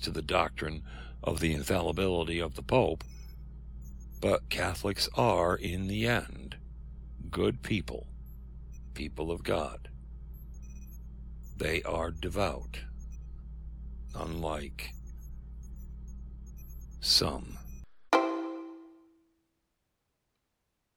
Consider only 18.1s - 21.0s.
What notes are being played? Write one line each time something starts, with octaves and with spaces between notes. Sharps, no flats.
E4 G4 C5